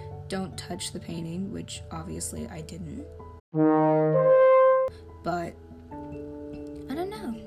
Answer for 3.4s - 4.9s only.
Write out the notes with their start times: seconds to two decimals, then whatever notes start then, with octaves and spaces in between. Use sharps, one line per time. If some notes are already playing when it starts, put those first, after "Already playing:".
3.55 D#3
4.15 C5